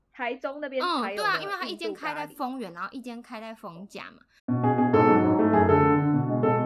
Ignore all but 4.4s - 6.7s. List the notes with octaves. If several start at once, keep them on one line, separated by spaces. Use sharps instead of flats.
B2
B2 G#4
B2 G#4
G#2 A4
F#3
G#2
A3
F#2 G#4
D3 A4
D3
D3
B2
G#3
B2 A4